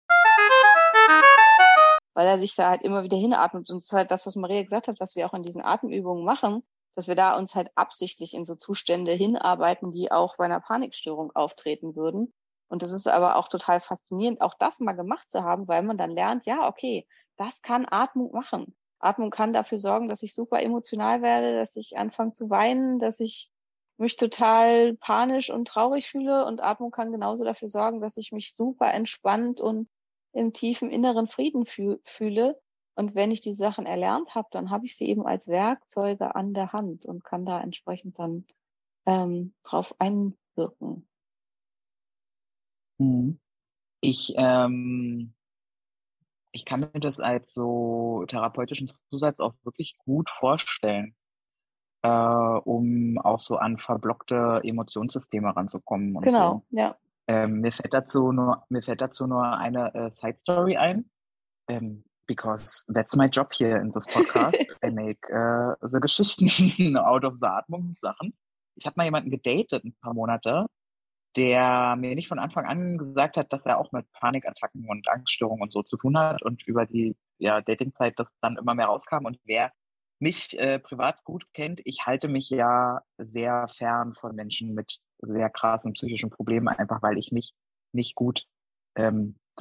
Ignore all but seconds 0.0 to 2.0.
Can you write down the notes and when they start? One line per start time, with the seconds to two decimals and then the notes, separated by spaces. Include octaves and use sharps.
0.10 F5
0.25 A5
0.38 G#4
0.50 C5
0.63 G#5
0.76 E5
0.94 A4
1.08 D#4
1.22 C#5
1.38 A5
1.59 F#5
1.77 D#5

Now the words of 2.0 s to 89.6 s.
weil er sich da halt immer wieder hinatmet. Und das ist halt das, was Maria gesagt hat, was wir auch in diesen Atemübungen machen, dass wir da uns halt absichtlich in so Zustände hinarbeiten, die auch bei einer Panikstörung auftreten würden. Und das ist aber auch total faszinierend, auch das mal gemacht zu haben, weil man dann lernt, ja, okay, das kann Atmung machen. Atmung kann dafür sorgen, dass ich super emotional werde, dass ich anfange zu weinen, dass ich mich total panisch und traurig fühle und Atmung kann genauso dafür sorgen, dass ich mich super entspannt und im tiefen inneren Frieden füh fühle. Und wenn ich die Sachen erlernt habe, dann habe ich sie eben als Werkzeuge an der Hand und kann da entsprechend dann ähm, drauf einwirken. Mhm. Ich, ähm, ich kann mir das als so therapeutischen Zusatz auch wirklich gut vorstellen, äh, um auch so an verblockte Emotionssysteme ranzukommen. Genau, so. ja. Ähm, mir fällt dazu nur, mir fällt dazu nur eine äh, Side Story ein. Ähm, because that's my job here in this podcast. I make äh, the Geschichten out of the Atmungssachen. Ich habe mal jemanden gedatet ein paar Monate, der mir nicht von Anfang an gesagt hat, dass er auch mit Panikattacken und Angststörungen und so zu tun hat und über die ja, Datingzeit das dann immer mehr rauskam und wer mich äh, privat gut kennt, ich halte mich ja sehr fern von Menschen mit sehr krassen psychischen Problemen, einfach weil ich mich nicht gut ähm,